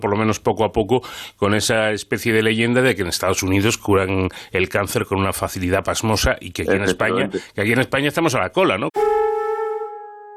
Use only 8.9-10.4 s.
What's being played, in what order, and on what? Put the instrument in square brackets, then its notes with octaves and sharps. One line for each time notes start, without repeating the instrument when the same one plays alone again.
[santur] G#4 [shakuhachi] A4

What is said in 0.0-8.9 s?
por lo menos poco a poco con esa especie de leyenda de que en Estados Unidos curan el cáncer con una facilidad pasmosa y que aquí en España, que aquí en España estamos a la cola, ¿no?